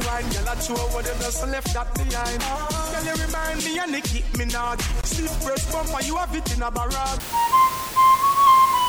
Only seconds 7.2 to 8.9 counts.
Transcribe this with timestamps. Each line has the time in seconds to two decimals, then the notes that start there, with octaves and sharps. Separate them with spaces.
7.33 A#5
7.52 C6
7.96 C6
8.22 C#6
8.35 C#6
8.47 C6
8.73 B5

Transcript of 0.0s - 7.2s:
wine, girl. I throw what them just left that behind. Girl, you remind me and it keep me not. Sleep breast bumper, you have it in a barrage.